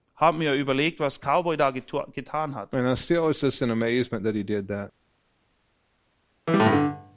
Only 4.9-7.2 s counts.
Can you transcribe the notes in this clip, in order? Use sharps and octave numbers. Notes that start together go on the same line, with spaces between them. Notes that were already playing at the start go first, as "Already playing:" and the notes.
E3
G3
A2
G2
D3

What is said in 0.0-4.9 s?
habe mir überlegt, was Cowboy da getan hat. And I still was just in amazement that he did that.